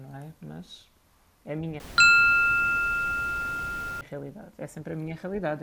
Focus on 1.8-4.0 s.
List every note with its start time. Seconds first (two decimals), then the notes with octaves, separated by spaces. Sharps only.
1.98 F6 E7